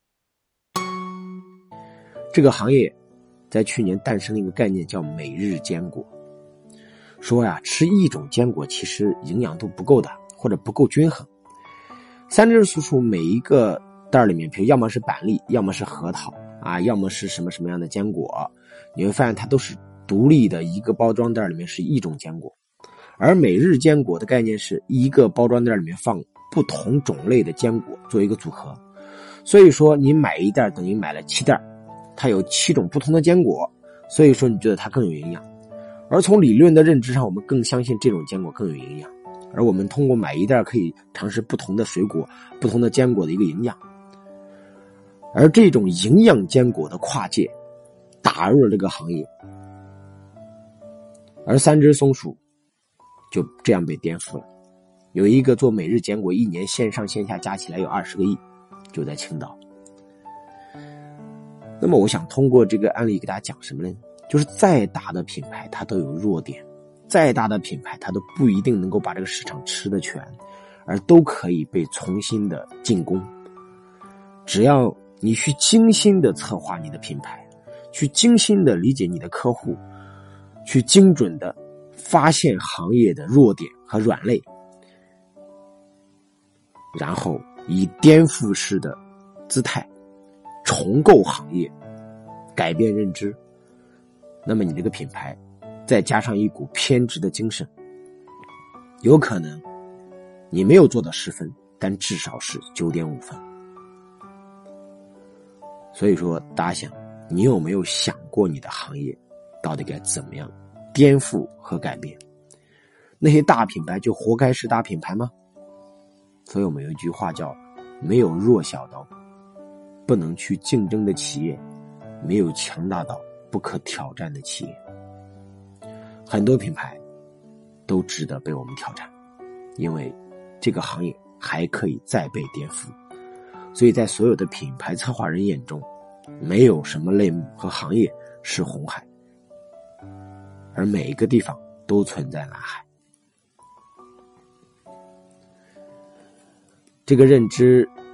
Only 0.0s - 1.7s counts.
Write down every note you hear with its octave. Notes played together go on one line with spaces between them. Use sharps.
F#3 C#6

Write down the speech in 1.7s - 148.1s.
这个行业在去年诞生了一个概念，叫“每日坚果”。说呀，吃一种坚果其实营养都不够的，或者不够均衡。三只松鼠每一个袋里面，比如要么是板栗，要么是核桃，啊，要么是什么什么样的坚果，你会发现它都是独立的一个包装袋里面是一种坚果，而每日坚果的概念是一个包装袋里面放不同种类的坚果做一个组合，所以说你买一袋等于买了七袋，它有七种不同的坚果，所以说你觉得它更有营养，而从理论的认知上，我们更相信这种坚果更有营养，而我们通过买一袋可以尝试不同的水果、不同的坚果的一个营养。而这种营养坚果的跨界，打入了这个行业，而三只松鼠就这样被颠覆了。有一个做每日坚果，一年线上线下加起来有二十个亿，就在青岛。那么，我想通过这个案例给大家讲什么呢？就是再大的品牌，它都有弱点；再大的品牌，它都不一定能够把这个市场吃得全，而都可以被重新的进攻。只要。你去精心的策划你的品牌，去精心的理解你的客户，去精准的发现行业的弱点和软肋，然后以颠覆式的姿态重构行业，改变认知，那么你这个品牌再加上一股偏执的精神，有可能你没有做到十分，但至少是九点五分。所以说，大家想，你有没有想过你的行业到底该怎么样颠覆和改变？那些大品牌就活该是大品牌吗？所以我们有一句话叫“没有弱小到不能去竞争的企业，没有强大到不可挑战的企业”。很多品牌都值得被我们挑战，因为这个行业还可以再被颠覆。所以在所有的品牌策划人眼中，没有什么类目和行业是红海，而每一个地方都存在蓝海。这个认知，